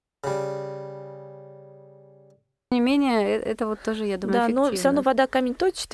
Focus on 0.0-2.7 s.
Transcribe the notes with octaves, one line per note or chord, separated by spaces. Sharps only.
C#3 G3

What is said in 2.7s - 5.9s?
не менее, э, это вот тоже, я думаю, Да, но все равно вода камень точит,